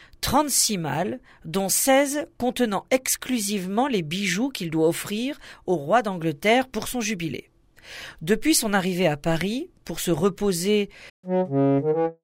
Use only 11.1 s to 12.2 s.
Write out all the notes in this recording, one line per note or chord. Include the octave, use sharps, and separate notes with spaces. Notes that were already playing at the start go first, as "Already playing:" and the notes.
F#3
C#3
D#3
E3